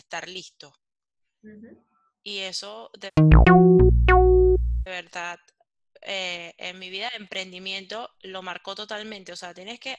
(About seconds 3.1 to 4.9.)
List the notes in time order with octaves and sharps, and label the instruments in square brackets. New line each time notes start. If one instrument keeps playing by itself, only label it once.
[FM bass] D#3
[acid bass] A#1
[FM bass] F3 [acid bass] F#4
[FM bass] A#1
[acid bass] F#4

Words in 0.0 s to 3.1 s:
estar listo. Y eso de